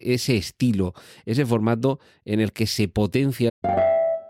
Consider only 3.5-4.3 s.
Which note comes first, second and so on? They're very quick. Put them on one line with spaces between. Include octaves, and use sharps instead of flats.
F5 G5 D5 E5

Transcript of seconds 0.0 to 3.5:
ese estilo, ese formato en el que se potencia